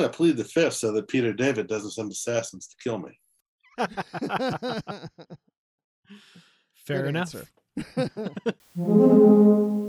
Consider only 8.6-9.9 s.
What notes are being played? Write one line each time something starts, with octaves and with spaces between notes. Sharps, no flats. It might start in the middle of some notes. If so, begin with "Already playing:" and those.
F3
G#3
C4
G#3
G#3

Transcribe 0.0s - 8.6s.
to plead the fifth so that Peter David doesn't send assassins to kill me. Fair Good enough.